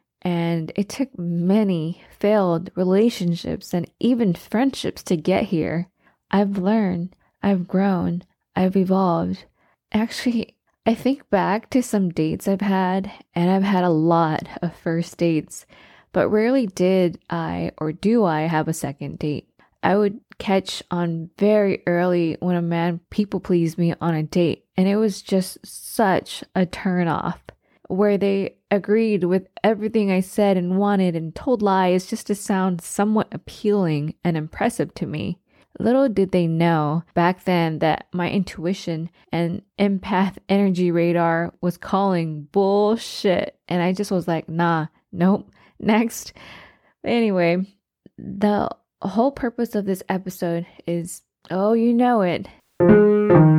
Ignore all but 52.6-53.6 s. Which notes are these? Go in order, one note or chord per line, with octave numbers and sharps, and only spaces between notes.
F3
G#3
F3
D#3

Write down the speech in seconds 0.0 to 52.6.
And it took many failed relationships and even friendships to get here. I've learned, I've grown, I've evolved. Actually, I think back to some dates I've had, and I've had a lot of first dates, but rarely did I or do I have a second date. I would catch on very early when a man people pleased me on a date, and it was just such a turn off where they agreed with everything I said and wanted and told lies just to sound somewhat appealing and impressive to me. Little did they know back then that my intuition and empath energy radar was calling bullshit. And I just was like, nah, nope, next. Anyway, the whole purpose of this episode is oh, you know it.